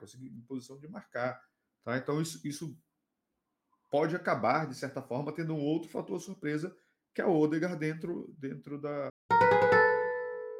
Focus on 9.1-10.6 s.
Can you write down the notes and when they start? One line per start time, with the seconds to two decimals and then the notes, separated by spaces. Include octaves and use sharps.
9.30 A#4
9.41 B4
9.51 G#4
9.62 B4
9.72 A4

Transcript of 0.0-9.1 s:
conseguir, em posição de marcar. Tá? Então, isso, isso pode acabar, de certa forma, tendo um outro fator surpresa que é o Odegaard dentro, dentro da,